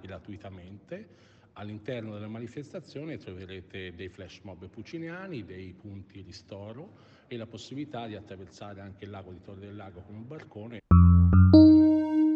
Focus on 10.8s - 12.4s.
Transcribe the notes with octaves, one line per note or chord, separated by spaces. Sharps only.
F2
F#2
D#4